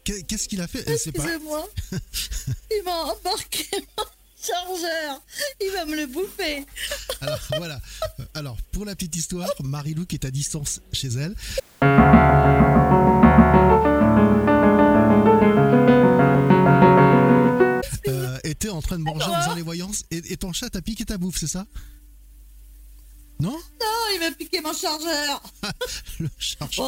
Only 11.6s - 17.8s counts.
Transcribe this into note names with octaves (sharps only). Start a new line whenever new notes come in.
C#3
D2
D2
C#3
C#3
D2
D2
F#3
F#3
D2
D2
F#3
A4
D4
A2
G#3
G#3
D4
G#3
D4
A2
G#3
A4
G#3
C#3
B3
B3
F#3
C#3
C#3
F#3
C#3
F#3
C#3
B3
B3
B3
F#4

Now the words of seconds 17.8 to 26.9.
euh, était en train de manger en faisant les voyances et, et ton chat t'a piqué ta bouffe, c'est ça? Non? Non, il va piquer mon chargeur. Le chargeur.